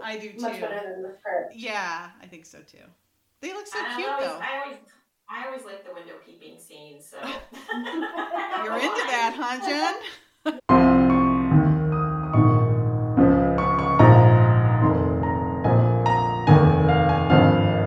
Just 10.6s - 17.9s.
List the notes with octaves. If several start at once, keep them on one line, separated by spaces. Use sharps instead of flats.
C2 C3 F3 C6
C#6
D#2 D#3
D#6
D#6
A#1 G#2 D#3 C#6
C#2 C#3 F3
C#6
C#6
A#1 G#2 F3 A#5
F1 F2 D#3 C6
A#5
A#1 A#2 F3 G#5
A#5
F1 D#2 D#3 G#5
F5
G#5
G#1 G2 F3 F5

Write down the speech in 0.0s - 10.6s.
I do too. Much too. better than the skirt. Yeah, I think so too. They look so I cute always, though. I always, I always like the window peeping scene. So oh. You're into that, huh, Jen?